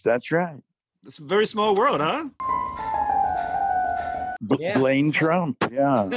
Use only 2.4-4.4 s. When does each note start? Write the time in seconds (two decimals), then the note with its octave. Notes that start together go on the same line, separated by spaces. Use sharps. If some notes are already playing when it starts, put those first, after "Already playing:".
Already playing: C6
2.49 B5
2.79 A5
2.94 G#5
3.09 G5
3.24 F#5
3.34 F5
3.45 F#5
3.54 G5
3.69 F#5
3.84 F5
4.00 F#5
4.14 F#5